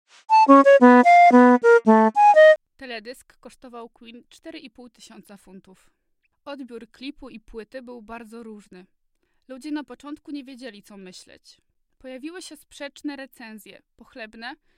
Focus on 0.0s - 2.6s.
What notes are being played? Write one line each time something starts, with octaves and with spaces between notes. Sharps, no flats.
A5
C#4
C#5
B3
F5
B3
A#4
A3
G#5
D#5